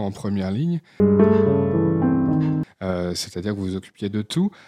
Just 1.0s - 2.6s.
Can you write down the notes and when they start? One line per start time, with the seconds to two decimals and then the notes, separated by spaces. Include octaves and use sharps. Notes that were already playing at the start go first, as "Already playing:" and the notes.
Already playing: G2 G#3
1.19 A3
1.46 C#3
1.73 E3
2.02 C4
2.28 D#3